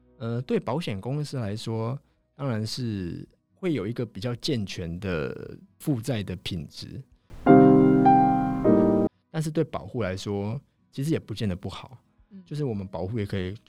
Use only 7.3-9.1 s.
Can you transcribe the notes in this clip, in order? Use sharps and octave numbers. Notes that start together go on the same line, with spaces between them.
C3 D#3 G3 C4 F5
G5
A2 G3 A#3 D#4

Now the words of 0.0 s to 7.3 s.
呃，对保险公司来说，当然是会有一个比较健全的负债的品质。